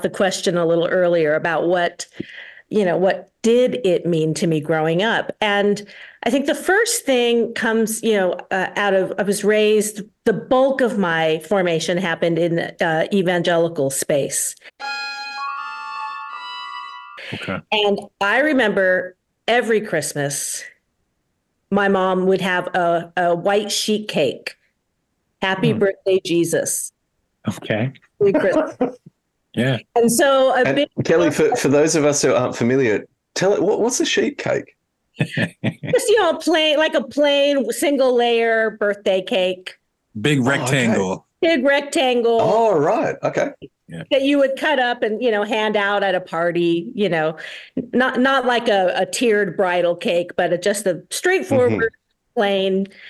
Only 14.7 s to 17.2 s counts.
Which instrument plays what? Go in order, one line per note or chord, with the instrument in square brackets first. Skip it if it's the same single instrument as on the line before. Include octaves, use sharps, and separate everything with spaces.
[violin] G#5 [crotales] F6
[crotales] C#6
D6
[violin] A5 [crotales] D#6
[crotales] D6
[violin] B5 [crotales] D6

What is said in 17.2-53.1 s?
Okay. and I remember every Christmas, my mom would have a, a white sheet cake. Happy Hmm. birthday, Jesus. Okay. Yeah. And so a And big Kelley, for, for those of us who aren't familiar, tell it what, what's a sheet cake? Just you know plain like a plain single layer birthday cake, Big oh, okay. rectangle. big rectangle Oh, right. Okay. that you would cut up and you know hand out at a party. You know, not not like a, a tiered bridal cake, but a, just a straightforward. Mm-hmm. Plain,